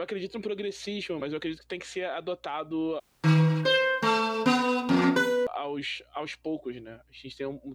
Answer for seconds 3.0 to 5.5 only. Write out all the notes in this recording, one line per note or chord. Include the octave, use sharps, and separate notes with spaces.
D#3
C5
A3
B3
F2
B4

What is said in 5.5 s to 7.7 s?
aos, aos poucos, né? A gente tem, um,